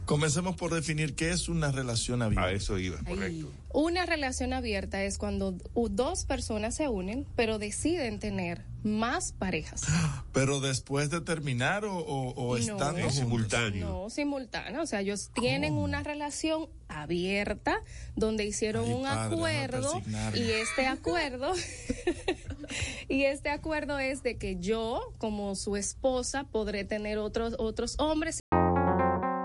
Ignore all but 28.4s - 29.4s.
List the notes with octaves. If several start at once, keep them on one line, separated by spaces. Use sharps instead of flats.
F2 D#4
C#4
F#3
C4
C4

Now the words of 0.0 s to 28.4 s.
Comencemos por definir qué es una relación abierta. A eso iba, correcto. Una relación abierta es cuando dos personas se unen, pero deciden tener más parejas. Pero después de terminar o, o- o No. estando En juntos? No, simultáneo. O sea, ellos tienen una relación abierta donde hicieron Ay, un padre, acuerdo y este acuerdo y este acuerdo es de que yo como su esposa podré tener otros otros hombres